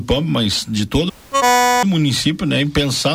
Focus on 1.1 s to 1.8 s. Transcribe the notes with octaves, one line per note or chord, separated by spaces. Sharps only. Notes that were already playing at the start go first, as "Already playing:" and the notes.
C#4
B3